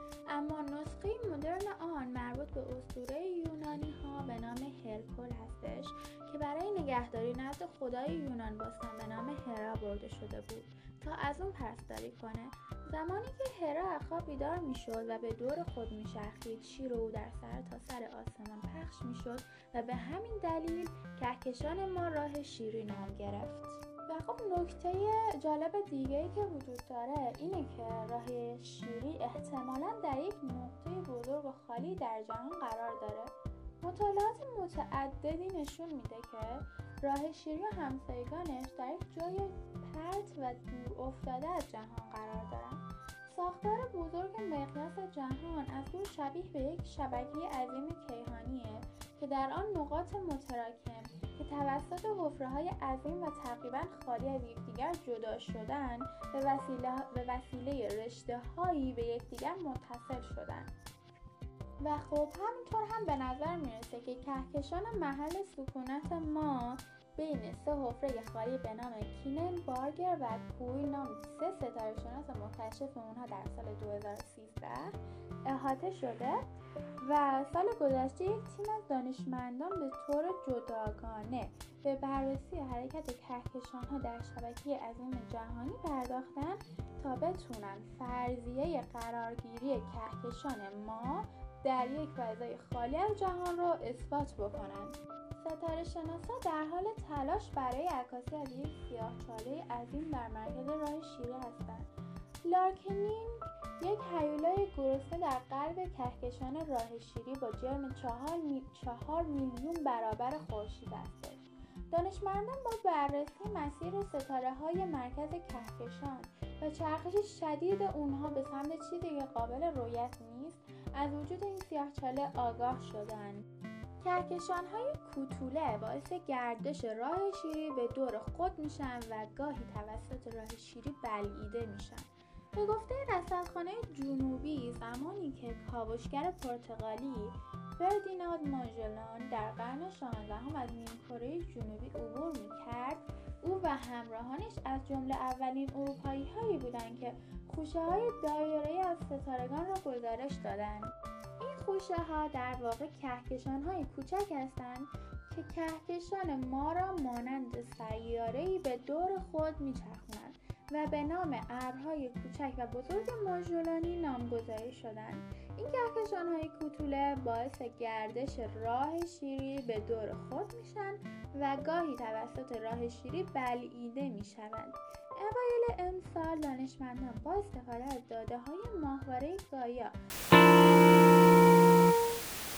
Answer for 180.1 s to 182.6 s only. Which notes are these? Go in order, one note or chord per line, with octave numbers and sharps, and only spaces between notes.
F3 D4 E4 A#4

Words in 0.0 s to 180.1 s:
اما نسخه مدرن آن مربوط به اسطوره یونانی ها به نام هرکول هستش که برای نگهداری نزد خدای یونان باستان به نام هرا برده شده بود تا از اون پرستاری کنه. زمانی که هرا خواب بیدار می‌شد و به دور خود میچرخید شیر او در سر تا سر آسمان پخش می‌شد و به همین دلیل کهکشان ما راه شیری نام گرفت. و خب نکته جالب دیگه ای که وجود داره اینه که راه شیری احتمالا در یک نقطه بزرگ و خالی در جهان قرار داره. مطالعات متعددی نشون میده که راه شیری و همسایگانش در یک جای پرت و دور افتاده از جهان قرار دارن. ساختار بزرگ مقیاس جهان از دور شبیه به یک شبکه عظیم کیهانیه که در آن نقاط متراکم که توسط حفره های عظیم و تقریبا خالی از یکدیگر جدا شدن به وسیله, به وسیله رشته هایی به یکدیگر متصل شدن و خب همینطور هم به نظر می‌رسه که کهکشان محل سکونت ما بین سه حفره خالی به نام کینن بارگر و کوی نام سه ستاره شناس مکتشف اونها در سال 2013 احاطه شده و سال گذشته یک تیم از دانشمندان به طور جداگانه به بررسی حرکت کهکشان ها در شبکه عظیم جهانی پرداختن تا بتونن فرضیه قرارگیری کهکشان ما در یک فضای خالی از جهان را اثبات بکنند ستاره شناسا در حال تلاش برای عکاسی از یک سیاهچاله عظیم در مرکز راه شیری هستند. لارکنینگ یک هیولای گرسنه در قلب کهکشان راه شیری با جرم چهار, می... چهار میلیون برابر خورشید است. دانشمندان با بررسی مسیر ستاره های مرکز کهکشان و چرخش شدید اونها به سمت چیزی که قابل رویت نیست از وجود این سیاهچاله آگاه شدند. کهکشان های کوتوله باعث گردش راه شیری به دور خود میشن و گاهی توسط راه شیری بلعیده میشن. به گفته رصدخانه جنوبی زمانی که کاوشگر پرتغالی فردیناند ماژلان در قرن 16 هم از نیمکره جنوبی عبور می‌کرد او و همراهانش از جمله اولین اروپایی هایی بودند که خوشه های دایره از ستارگان را گزارش دادند. خوشه ها در واقع کهکشان های کوچک هستند که کهکشان ما را مانند سیاره‌ای به دور خود میچرخونند و به نام ابرهای کوچک و بزرگ ماژولانی نامگذاری شدند این کهکشان های کوتوله باعث گردش راه شیری به دور خود میشن و گاهی توسط راه شیری بلعیده می‌شوند. اوایل امسال دانشمندان با استفاده از داده های ماهواره گایا